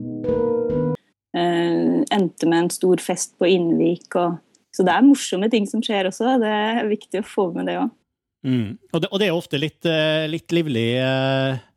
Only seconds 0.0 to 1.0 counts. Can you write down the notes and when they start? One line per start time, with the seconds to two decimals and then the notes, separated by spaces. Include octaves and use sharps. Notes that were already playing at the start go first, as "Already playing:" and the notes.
Already playing: B2 G#3 B3 D#4
0.24 B4
0.29 A#3 A#4
0.70 D#3 A#3 B3 D4 B4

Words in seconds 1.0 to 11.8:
eh, endte med en stor fest på Innvik. Og, så det er morsomme ting som skjer også. Det er viktig å få med det òg. Mm. Og, og, det, er ofte litt, eh, litt, livlig eh,